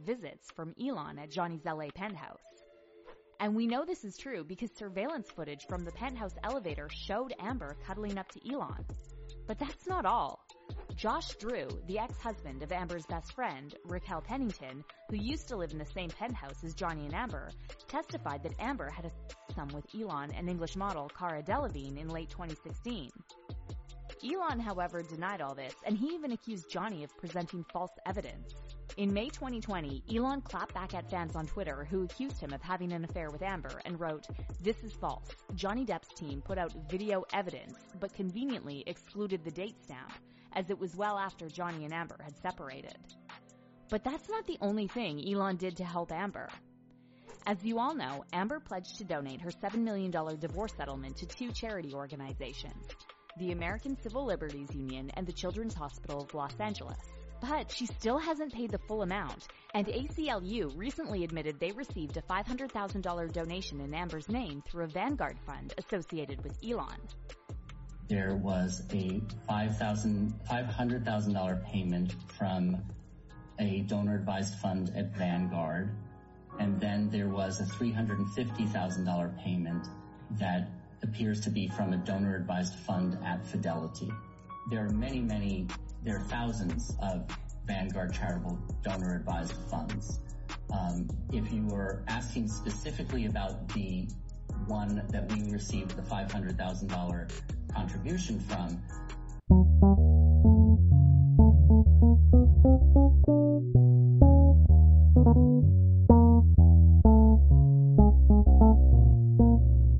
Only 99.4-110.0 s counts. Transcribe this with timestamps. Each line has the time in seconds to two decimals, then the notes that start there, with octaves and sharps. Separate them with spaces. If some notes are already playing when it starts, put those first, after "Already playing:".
99.50 D#2 F#3
99.82 G3
99.97 D#2
100.44 F2 A3
100.91 C#3
101.38 D#2 A3
101.70 A3
101.86 D#2
102.02 A#3
102.33 C#2 B3
102.65 C4
102.81 C#2
102.96 C#4
103.27 B2 D4
103.74 B2
104.21 D#2 C#4
104.69 D#2
105.16 D3 B3
105.26 A#3
105.36 B3
105.62 F#2
106.09 E2 A#3
106.58 E2
107.04 C#2 A3
107.51 C#3
107.98 C2 G#3
108.30 G#3
108.46 C2
108.61 A3
108.92 A#2
109.39 C2 A#3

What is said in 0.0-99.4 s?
visits from Elon at Johnny's LA penthouse. And we know this is true because surveillance footage from the penthouse elevator showed Amber cuddling up to Elon. But that's not all. Josh Drew, the ex-husband of Amber's best friend, Raquel Pennington, who used to live in the same penthouse as Johnny and Amber, testified that Amber had a son with Elon and English model Cara Delevingne in late 2016. Elon, however, denied all this, and he even accused Johnny of presenting false evidence. In May 2020, Elon clapped back at fans on Twitter who accused him of having an affair with Amber and wrote, This is false. Johnny Depp's team put out video evidence, but conveniently excluded the date stamp, as it was well after Johnny and Amber had separated. But that's not the only thing Elon did to help Amber. As you all know, Amber pledged to donate her $7 million divorce settlement to two charity organizations the American Civil Liberties Union, and the Children's Hospital of Los Angeles. But she still hasn't paid the full amount, and ACLU recently admitted they received a $500,000 donation in Amber's name through a Vanguard fund associated with Elon. There was a $500,000 payment from a donor advised fund at Vanguard And then there was a $350,000 payment that appears to be from a donor advised fund at Fidelity. There are many, many, there are thousands of Vanguard charitable donor advised funds. Um, if you were asking specifically about the one that we received the $500,000 contribution from,